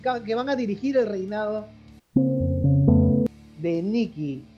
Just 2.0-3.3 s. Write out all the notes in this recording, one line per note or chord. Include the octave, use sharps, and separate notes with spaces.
C#3 A#3 C4
F2
C#3
F2 A3 B3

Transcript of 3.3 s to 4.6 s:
de Nikki?